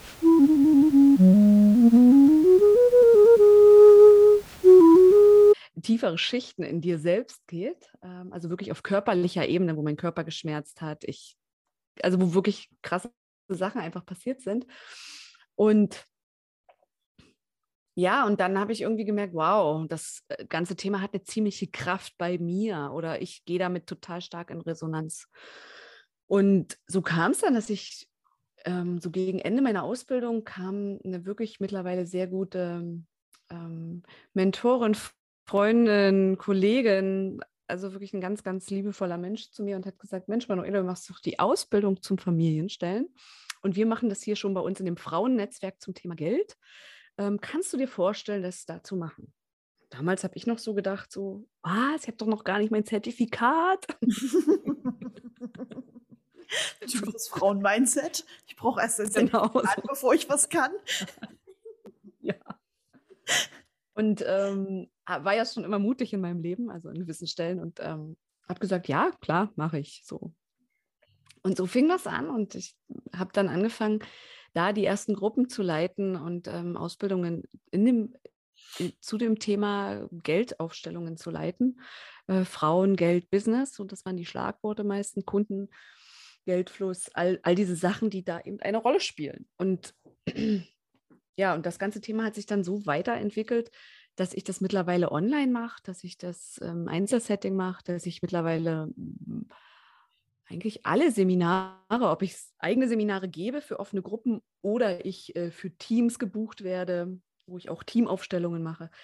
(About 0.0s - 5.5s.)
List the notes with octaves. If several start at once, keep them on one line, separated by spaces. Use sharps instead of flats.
E4
C#4
D#4
C#4
D#4
C#4
D#4
C#4
F#3
G#3
B3
A#3
A#3
B3
C#4
D#4
F#4
G#4
B4
B4
A#4
G#4
A#4
G#4
F#4
E4
F#4
G#4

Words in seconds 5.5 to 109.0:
tiefere Schichten in dir selbst geht. Ähm, also wirklich auf körperlicher Ebene, wo mein Körper geschmerzt hat. Ich, also wo wirklich krasse Sachen einfach passiert sind. Und ja, und dann habe ich irgendwie gemerkt, wow, das äh, ganze Thema hat eine ziemliche Kraft bei mir oder ich gehe damit total stark in Resonanz. Und so kam es dann, dass ich ähm, so gegen Ende meiner Ausbildung kam eine wirklich mittlerweile sehr gute ähm, Mentorin, Freundin, Kollegin, also wirklich ein ganz, ganz liebevoller Mensch zu mir und hat gesagt, Mensch, Manuela, du machst doch die Ausbildung zum Familienstellen. Und wir machen das hier schon bei uns in dem Frauennetzwerk zum Thema Geld. Ähm, kannst du dir vorstellen, das da zu machen? Damals habe ich noch so gedacht, so, was, ich habe doch noch gar nicht mein Zertifikat. Typisches Frauen-Mindset. Ich brauche erst ein genau Zertifikat, bevor ich was kann. ja. Und ähm, war ja schon immer mutig in meinem Leben, also an gewissen Stellen und ähm, habe gesagt, ja, klar, mache ich so. Und so fing das an und ich habe dann angefangen, da die ersten Gruppen zu leiten und ähm, Ausbildungen in dem, zu dem Thema Geldaufstellungen zu leiten. Äh, Frauen, Geld, Business, so das waren die Schlagworte meisten, Kunden, Geldfluss, all, all diese Sachen, die da eben eine Rolle spielen. Und ja, und das ganze Thema hat sich dann so weiterentwickelt, dass ich das mittlerweile online mache, dass ich das ähm, Einzelsetting mache, dass ich mittlerweile ähm, eigentlich alle Seminare, ob ich eigene Seminare gebe für offene Gruppen oder ich äh, für Teams gebucht werde, wo ich auch Teamaufstellungen mache.